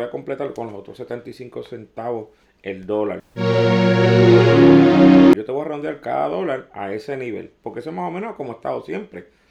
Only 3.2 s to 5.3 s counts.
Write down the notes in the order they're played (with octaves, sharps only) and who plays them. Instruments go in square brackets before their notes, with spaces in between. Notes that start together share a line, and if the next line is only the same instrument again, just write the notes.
[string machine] A#2 F#3 A#4 C#5
F#4 A#4
F4 G#4
F#2 D#3 F#3 C#4 F4
D#4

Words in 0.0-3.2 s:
a completar con los otros 75 centavos el dólar.